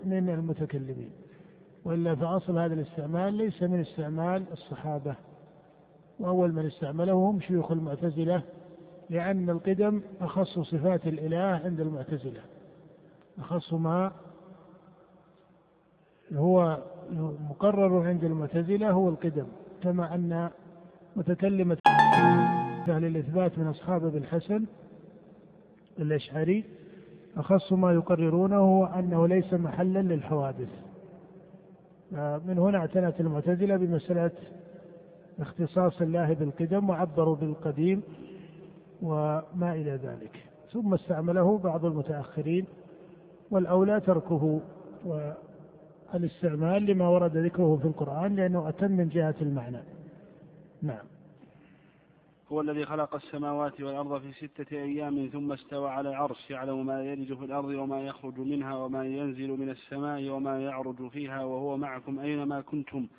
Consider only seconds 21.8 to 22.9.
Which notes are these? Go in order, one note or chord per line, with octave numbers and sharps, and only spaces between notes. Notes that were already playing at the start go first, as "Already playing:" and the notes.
D2 G#5
A5
C3 F3 A#3 G#5